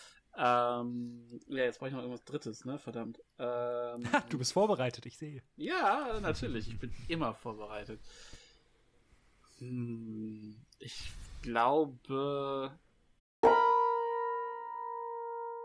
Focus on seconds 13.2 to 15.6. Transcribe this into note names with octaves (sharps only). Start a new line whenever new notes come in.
A#4 A#5 B5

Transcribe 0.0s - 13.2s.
Ähm, ja, jetzt brauche ich noch irgendwas Drittes, ne? Verdammt. Ähm, du bist vorbereitet, ich sehe. Ja, natürlich. Ich bin immer vorbereitet. Hm, ich glaube,